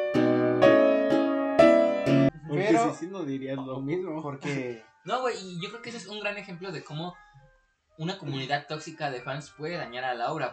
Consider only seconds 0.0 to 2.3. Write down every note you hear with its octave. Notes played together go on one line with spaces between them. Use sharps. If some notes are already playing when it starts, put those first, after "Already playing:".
Already playing: F#4 D5
B2 G#3 C4 D#4
A3 C#4 E4 C#5 D#5
C#4 E4 G#4
G#3 B3 E4 D5 E5
C#3 F3 A#3 D4